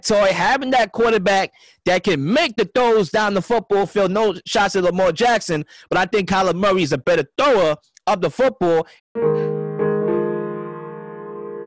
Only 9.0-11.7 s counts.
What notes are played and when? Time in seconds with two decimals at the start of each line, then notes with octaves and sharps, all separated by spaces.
9.15 A#3
9.22 D#3 G#3
9.79 D#3 G#3
10.01 D#3
10.08 F3